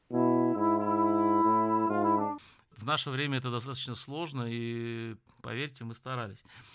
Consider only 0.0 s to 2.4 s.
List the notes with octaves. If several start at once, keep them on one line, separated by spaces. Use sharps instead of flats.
B2 E4
G#2 E4
E4
A2
G#2 F4
E4
D4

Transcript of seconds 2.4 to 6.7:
В наше время это достаточно сложно, и поверьте, мы старались.